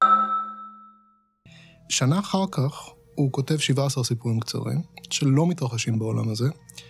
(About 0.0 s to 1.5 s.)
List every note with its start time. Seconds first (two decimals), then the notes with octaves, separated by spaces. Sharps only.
0.02 E6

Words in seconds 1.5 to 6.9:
שנה אחר כך הוא כותב 17 סיפורים קצרים, שלא מתרחשים בעולם הזה,